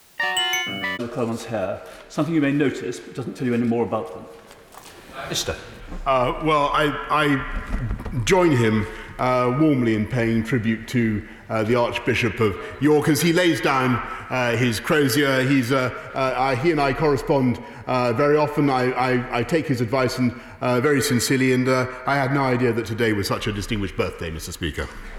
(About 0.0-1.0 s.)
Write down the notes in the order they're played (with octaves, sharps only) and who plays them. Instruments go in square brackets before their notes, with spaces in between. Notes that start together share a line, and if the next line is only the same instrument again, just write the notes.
[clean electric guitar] F#4 A#5 [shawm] D5
[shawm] F4 [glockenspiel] F#7
[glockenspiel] C#7
[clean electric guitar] B1 G2
[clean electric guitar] F#2 B5 [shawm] D5